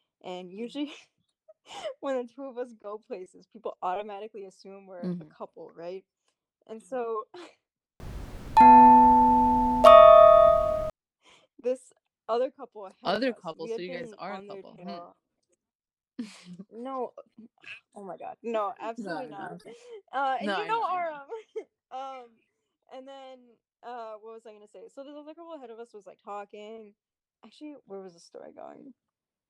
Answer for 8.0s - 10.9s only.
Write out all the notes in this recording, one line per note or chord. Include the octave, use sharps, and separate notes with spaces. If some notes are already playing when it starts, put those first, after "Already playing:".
B3 A5
D#5 E5 C#6 D#6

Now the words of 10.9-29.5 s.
this other couple Other couple, so you guys are a couple. Hmm. No, oh my god, no, absolutely no, not. okay. Uh, and No, you know know, Aram. um, and then uh, what was I gonna say? So the other couple ahead of us was like talking. Actually, where was the story going?